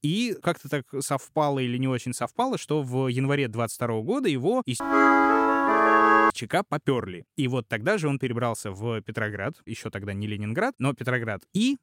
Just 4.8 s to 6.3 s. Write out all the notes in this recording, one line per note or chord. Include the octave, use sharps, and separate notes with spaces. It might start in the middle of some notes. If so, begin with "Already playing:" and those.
Already playing: C#4 E4
G#4
G#4
A4
C#5
A3 E4 G#4 D5
C#5
C#5